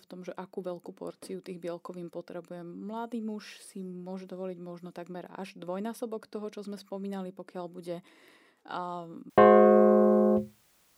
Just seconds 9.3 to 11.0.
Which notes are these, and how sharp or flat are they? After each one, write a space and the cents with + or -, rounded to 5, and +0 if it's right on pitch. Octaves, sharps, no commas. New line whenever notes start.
G#3 +15 F#4 -25 C5 +0